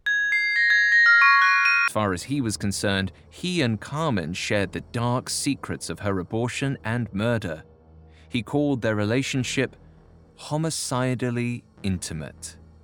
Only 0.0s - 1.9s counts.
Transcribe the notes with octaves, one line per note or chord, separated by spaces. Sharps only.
G#6
C7
A#6
G#6
A#6
F6
C#6
F#6
D#7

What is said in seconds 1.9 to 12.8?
far as he was concerned, he and Carmen shared the dark secrets of her abortion and murder. He called their relationship homicidally intimate.